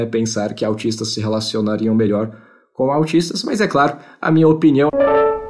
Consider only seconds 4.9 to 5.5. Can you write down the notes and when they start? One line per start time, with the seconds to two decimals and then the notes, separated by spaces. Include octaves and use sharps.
4.93 C#4
5.00 D5
5.07 A4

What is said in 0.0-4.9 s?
pensar que autistas se relacionariam melhor com autistas, mas é claro, a minha opinião